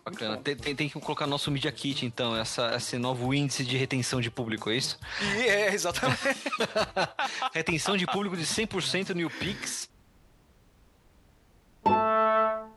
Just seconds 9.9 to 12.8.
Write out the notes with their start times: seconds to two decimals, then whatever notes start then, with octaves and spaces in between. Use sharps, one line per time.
11.86 A3 A5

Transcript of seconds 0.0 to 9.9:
Bacana. Tem, tem, tem que colocar nosso Media Kit, então, essa, esse novo índice de retenção de público, é isso? E é, exatamente. retenção de público de 100% no YouPix.